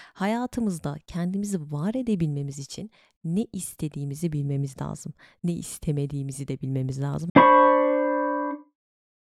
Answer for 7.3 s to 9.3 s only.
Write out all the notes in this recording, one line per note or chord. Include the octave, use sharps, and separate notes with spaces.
D4 C5 B5 C#6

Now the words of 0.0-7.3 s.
Hayatımızda kendimizi var edebilmemiz için ne istediğimizi bilmemiz lazım. Ne istemediğimizi de bilmemiz lazım.